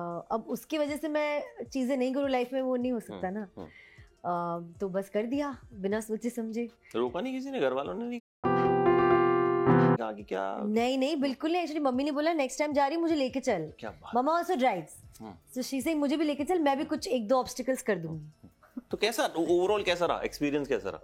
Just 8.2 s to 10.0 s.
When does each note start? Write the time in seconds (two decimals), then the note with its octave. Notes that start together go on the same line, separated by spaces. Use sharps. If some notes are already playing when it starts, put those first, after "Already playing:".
8.44 C3 F3 B3 G4
8.65 G4
8.86 F4
8.98 G4
9.11 F4
9.66 C3 E3 B3